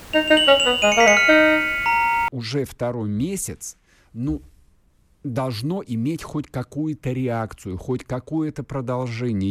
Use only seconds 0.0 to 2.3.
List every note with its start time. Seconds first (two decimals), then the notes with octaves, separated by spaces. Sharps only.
0.13 D#4 F7
0.28 D#4 F7
0.37 F#7
0.48 C#4
0.60 F7
0.66 B3
0.82 G#3 D#7
0.92 C#7
0.97 A#3 B6
1.06 G#3 C#7
1.17 F6
1.28 D#4
1.86 A#5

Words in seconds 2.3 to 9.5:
уже второй месяц, ну, должно иметь хоть какую-то реакцию, хоть какое-то продолжение.